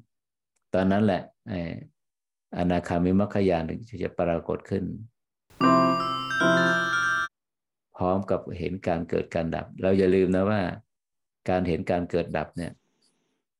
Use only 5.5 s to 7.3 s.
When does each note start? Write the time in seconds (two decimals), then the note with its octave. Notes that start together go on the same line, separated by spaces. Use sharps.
5.61 C3 F3 C4 E4 D6
6.00 E6
6.31 G6
6.40 C3 F3 C4 E4 F6
6.57 A6
6.67 G6
6.93 F6
7.03 G6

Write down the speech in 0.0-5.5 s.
ตอนนั้นแหละอนาคามิมัคคยานถึงจะปรากฏขึ้น